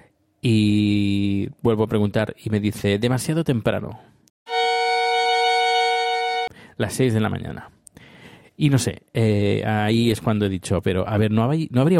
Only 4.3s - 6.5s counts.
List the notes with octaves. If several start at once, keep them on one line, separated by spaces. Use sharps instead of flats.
A#4 F#5